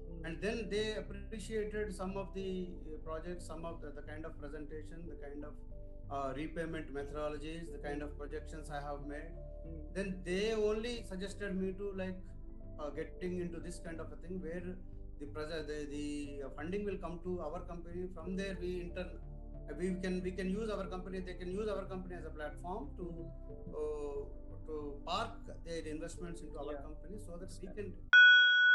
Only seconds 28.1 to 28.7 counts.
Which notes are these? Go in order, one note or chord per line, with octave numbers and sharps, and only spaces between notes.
F#6